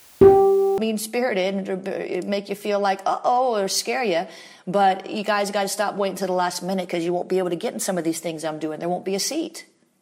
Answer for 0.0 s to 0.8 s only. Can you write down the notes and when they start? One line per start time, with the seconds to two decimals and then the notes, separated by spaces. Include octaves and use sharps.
0.21 G4